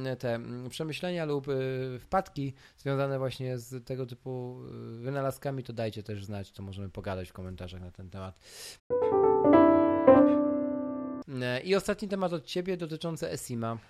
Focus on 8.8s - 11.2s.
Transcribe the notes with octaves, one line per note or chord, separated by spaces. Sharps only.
B4
A4
G4
A4
D4
E4
C4
D4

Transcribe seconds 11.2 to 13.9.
I ostatni temat od ciebie dotyczący Esima.